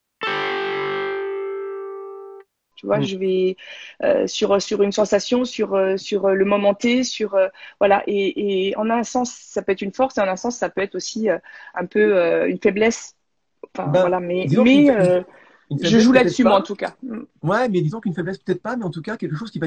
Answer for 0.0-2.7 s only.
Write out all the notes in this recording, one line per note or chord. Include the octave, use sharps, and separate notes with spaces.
G4 A4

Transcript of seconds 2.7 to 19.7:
Tu vois, mm. je vais euh, sur sur une sensation, sur euh, sur le moment T, sur euh, voilà. Et, et en un sens, ça peut être une force, et en un sens, ça peut être aussi euh, un peu une faiblesse. Enfin, ben, voilà, mais mais je joue là-dessus, moi, en tout cas. Ouais, mais disons qu'une faiblesse, peut-être pas, mais en tout cas, quelque chose qui va